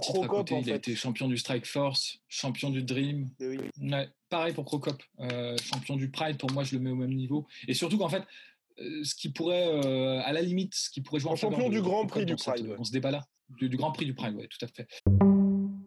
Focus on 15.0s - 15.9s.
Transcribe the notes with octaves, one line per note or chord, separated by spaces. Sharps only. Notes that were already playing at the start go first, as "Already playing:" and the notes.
G2
G3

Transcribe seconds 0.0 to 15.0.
titres à côté. Il fait. a été champion du Strike Force, champion du Dream. Oui. Ouais. Pareil pour Crocop, euh, champion du Pride. Pour moi, je le mets au même niveau. Et surtout qu'en fait, euh, ce qui pourrait, euh, à la limite, ce qui pourrait jouer en, en champion du Grand Prix du Pride, cette, dans ce débat-là, du, du, Grand Prix du Pride, ouais, tout à fait.